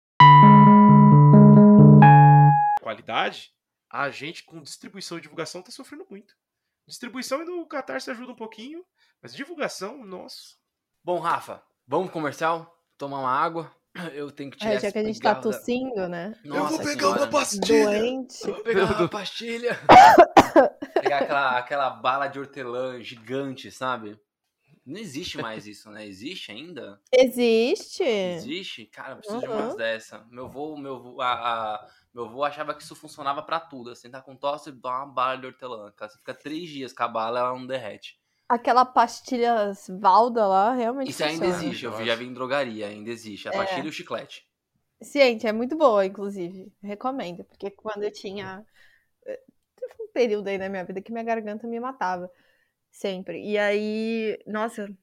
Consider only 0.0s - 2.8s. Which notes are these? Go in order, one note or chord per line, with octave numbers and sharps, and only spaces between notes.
D3 B5
G#3
G#3
D3
D3
G#3
G#3
D3
D3 G#5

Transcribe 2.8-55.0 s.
qualidade, a gente com distribuição e divulgação está sofrendo muito. Distribuição e no Catarse ajuda um pouquinho, mas divulgação, nossa. Bom, Rafa, vamos comercial? Tomar uma água? Eu tenho que tirar É, já que a gente tá pigarro da- tossindo, né? Nossa senhora. Doente. Eu vou pegar uma pastilha. pegar aquela, aquela bala de hortelã gigante, sabe? Não existe mais isso, né? Existe ainda? Existe. Existe? Cara, eu preciso de Uhum. umas dessa. Meu avô, meu avô, a, a- meu avô achava que isso funcionava pra tudo. Assim, tá com tosse, dá uma bala de hortelã. Cara, você fica três dias com a bala, ela não derrete. Aquela pastilha Valda lá, realmente Isso ainda existe. Eu já vi em drogaria, ainda existe. A É. pastilha e o chiclete. Ciente, é muito boa, inclusive. Recomendo, porque quando eu tinha. eh, Teve um período aí na minha vida que minha garganta me matava. Sempre. E aí, nossa,